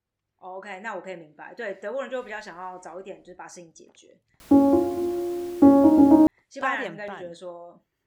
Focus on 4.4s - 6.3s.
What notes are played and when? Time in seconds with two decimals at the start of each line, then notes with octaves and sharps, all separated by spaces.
4.51 C#4
4.73 F4
5.62 C#4
5.84 D#4
5.98 C#4
6.11 D#4